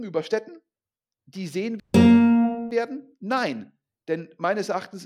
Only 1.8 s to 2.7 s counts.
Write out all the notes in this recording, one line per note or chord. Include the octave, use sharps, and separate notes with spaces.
A#3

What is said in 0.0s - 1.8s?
über Städten, die sehen